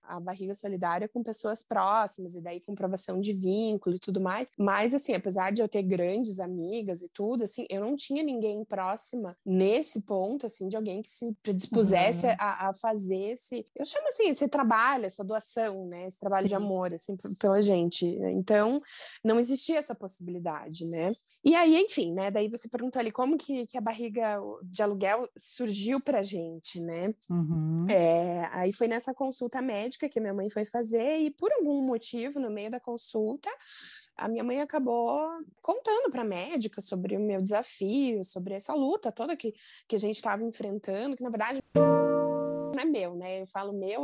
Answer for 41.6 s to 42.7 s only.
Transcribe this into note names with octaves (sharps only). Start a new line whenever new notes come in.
E3 C#4 A#4 D5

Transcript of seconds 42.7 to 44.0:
não é meu, né? Eu falo meu